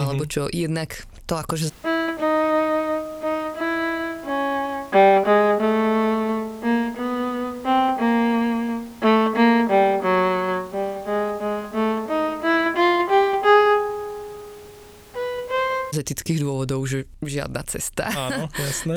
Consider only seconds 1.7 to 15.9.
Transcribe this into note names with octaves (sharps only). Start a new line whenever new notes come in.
E4
D#4
D#4
E4
C#4
G3
G#3
A3
A#3
B3
C4
A#3
A3
A#3
G3
F#3
G3
G#3
G#3
A3
D#4
E4
F4
G4
G#4
B4
C5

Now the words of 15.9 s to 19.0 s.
z etických dôvodov, že žiadna cesta. Áno, jasné.